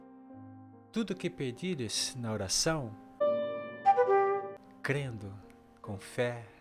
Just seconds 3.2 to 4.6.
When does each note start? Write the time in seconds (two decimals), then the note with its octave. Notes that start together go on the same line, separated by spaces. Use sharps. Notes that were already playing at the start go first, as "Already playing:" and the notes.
Already playing: D5
3.85 G5
3.97 B4
4.07 G4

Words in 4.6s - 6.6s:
crendo, com fé,